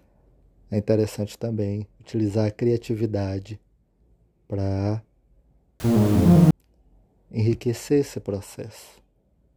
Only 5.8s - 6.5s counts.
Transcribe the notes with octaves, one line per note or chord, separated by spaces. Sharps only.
A#2
G#2
F2
F3
D#3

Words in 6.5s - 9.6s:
enriquecer esse processo.